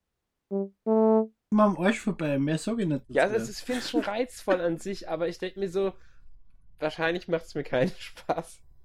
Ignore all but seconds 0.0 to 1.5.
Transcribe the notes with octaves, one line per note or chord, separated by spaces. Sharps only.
G3
A3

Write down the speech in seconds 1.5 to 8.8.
mal am Arsch vorbei, mehr sage ich nicht. Ja, das ist, ich finde es schon reizvoll an sich, aber ich denke mir so, wahrscheinlich macht es mir keinen Spaß.